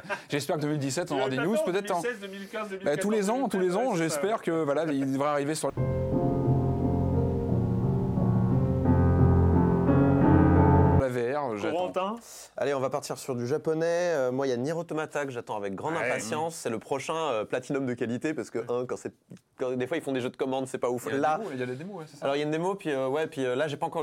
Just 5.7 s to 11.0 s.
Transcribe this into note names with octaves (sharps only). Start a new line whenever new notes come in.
F1 C5
F2 C#3 F3
F1
F2 C#3 F3
C2 A#4
A#2 F#3
C2
A#2 F#3
F1 C4
F2 C3
F1
F2 C3
F#1 C#4
F2 C3 D#4
F#1 A4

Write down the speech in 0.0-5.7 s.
J'espère que 2017, on aura des news peut-être. 2016, 2015, 2014. Bah, tous les ans, tous les ans, Ouais, j'espère que voilà, il devrait arriver sur